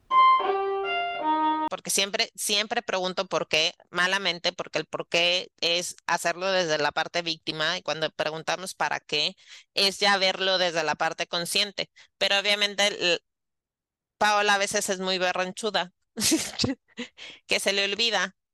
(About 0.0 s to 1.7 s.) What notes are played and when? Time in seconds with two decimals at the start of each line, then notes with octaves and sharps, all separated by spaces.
0.11 C6
0.42 G4
0.84 F5
1.22 D#4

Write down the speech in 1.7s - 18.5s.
Porque siempre, siempre pregunto por qué, malamente, porque el por qué es hacerlo desde la parte víctima y cuando preguntamos para qué, es ya verlo desde la parte consciente. Pero obviamente Paola a veces es muy berronchuda, que se le olvida